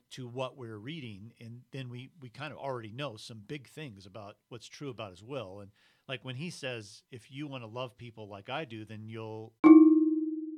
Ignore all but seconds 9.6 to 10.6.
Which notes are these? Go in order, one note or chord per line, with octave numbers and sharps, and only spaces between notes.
D#4 E4